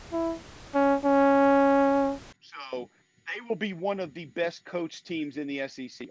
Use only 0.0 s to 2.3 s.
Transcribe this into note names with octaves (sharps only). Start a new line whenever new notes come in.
E4
C#4
C#4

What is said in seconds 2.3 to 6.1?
So they will be one of the best coach teams in the SEC.